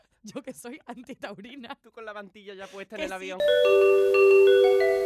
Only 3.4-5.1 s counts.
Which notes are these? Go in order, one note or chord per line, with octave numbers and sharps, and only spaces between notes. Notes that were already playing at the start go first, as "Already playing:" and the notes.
Already playing: D5
B4
G4
G4
B4
G4
G4
B4
F#5
E5